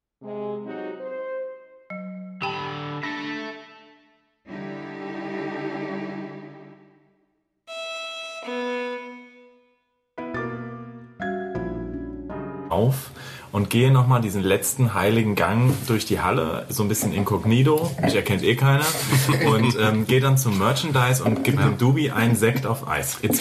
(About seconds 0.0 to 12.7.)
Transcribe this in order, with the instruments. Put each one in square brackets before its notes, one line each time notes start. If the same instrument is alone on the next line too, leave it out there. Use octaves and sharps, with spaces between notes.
[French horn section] C3 G#3
F#3 C4 D#4 F#4 G4
C5
[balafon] F#3
[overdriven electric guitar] D3 B5 [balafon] G4 G5 A5
[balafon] D4 [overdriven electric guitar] A4 E5
[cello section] D3 G3 D#4 E4 G4
[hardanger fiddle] E5
B3
[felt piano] B3 E4 B4
[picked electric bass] B2 [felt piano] A#3 D6 A6
[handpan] G3 C#4 F#4 [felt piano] E5 F5 G#6
[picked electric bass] A#1 A#2 F3 [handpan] D4 [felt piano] E4
[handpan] C#4 D4
[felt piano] F#2 C#3 G3 [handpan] D#5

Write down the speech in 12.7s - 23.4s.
auf und gehe nochmal diesen letzten heiligen Gang durch die Halle, so ein bisschen inkognito, mich erkennt eh keiner, und ähm, gehe dann zum Merchandise und gebe dem Dubi einen Sekt auf Eis. It's